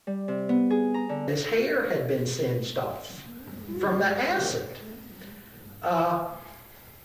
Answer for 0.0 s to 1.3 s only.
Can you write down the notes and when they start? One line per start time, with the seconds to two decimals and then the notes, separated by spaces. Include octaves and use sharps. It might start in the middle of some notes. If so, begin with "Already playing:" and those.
0.07 G3
0.28 C3
0.49 B3
0.70 G#4
0.94 A#5
1.09 D3